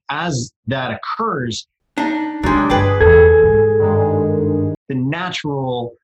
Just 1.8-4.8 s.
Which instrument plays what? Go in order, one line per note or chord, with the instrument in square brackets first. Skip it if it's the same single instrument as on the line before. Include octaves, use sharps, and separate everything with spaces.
[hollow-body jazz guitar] D4 D#4
[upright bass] C3 [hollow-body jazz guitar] F#3 G#3 [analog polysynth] D4 G4
[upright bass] G1 [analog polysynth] G#4 [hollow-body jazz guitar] B4 G5 A5
[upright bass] E2 [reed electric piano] A4 G#6
[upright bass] G#2
[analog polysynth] G2 D#3 G#3